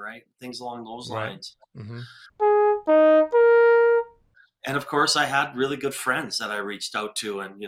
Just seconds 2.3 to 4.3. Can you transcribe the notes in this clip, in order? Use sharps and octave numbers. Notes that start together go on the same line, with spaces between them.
G#4
D#4
A#4